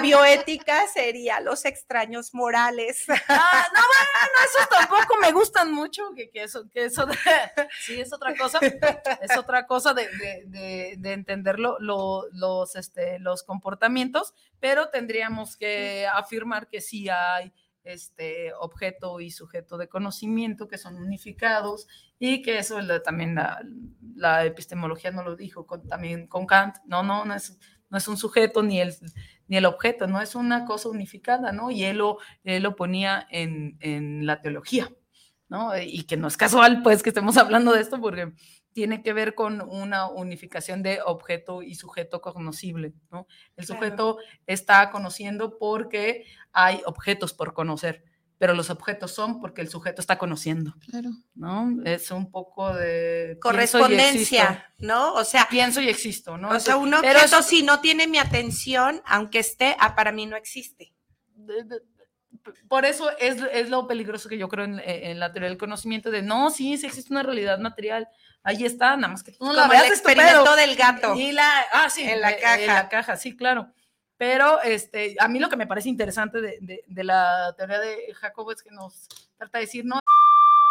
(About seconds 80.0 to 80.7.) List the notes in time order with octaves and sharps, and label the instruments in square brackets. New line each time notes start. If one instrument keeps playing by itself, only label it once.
[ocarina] D6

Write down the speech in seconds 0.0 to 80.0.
bioética sería los extraños morales. Ah, no, bueno, esos tampoco me gustan mucho, que, que eso, que eso, de- sí, es otra cosa, es otra cosa de, de, de- de entender lo- lo- los, este, los comportamientos, pero tendríamos que afirmar que sí hay este objeto y sujeto de conocimiento que son unificados y que eso la- también la, la epistemología no lo dijo con, también con Kant, no, no, no es, no es un sujeto ni el, ni el objeto, no es una cosa unificada, ¿no? Y él lo, él lo ponía en, en la teología, ¿no? Y que no es casual, pues, que estemos hablando de esto, porque tiene que ver con una unificación de objeto y sujeto cognoscible, ¿no? El Claro. sujeto está conociendo porque hay objetos por conocer, pero los objetos son porque el sujeto está conociendo, Claro. ¿no? Es un poco de... Correspondencia, ¿no? O sea, Pienso y existo, ¿no? o sea, un Pero es- si no tiene mi atención, aunque esté, ah, para mí no existe. de- de- por eso es, es lo peligroso que yo creo en, en la teoría del conocimiento de no, sí, sí existe una realidad material, ahí está, nada más que tú no la veas el experimento del gato. Y la, ah, sí, En la eh, caja. En la caja, sí, claro. Pero este, a mí lo que me parece interesante de, de- de la teoría de Jacobo es que nos trata de decir, no,